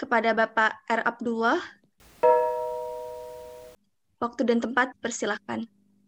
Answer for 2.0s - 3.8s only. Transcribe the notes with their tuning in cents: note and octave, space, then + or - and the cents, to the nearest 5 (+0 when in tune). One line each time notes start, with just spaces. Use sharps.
B4 +0 D#5 +0 A#5 +25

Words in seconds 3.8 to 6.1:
Waktu dan tempat persilahkan.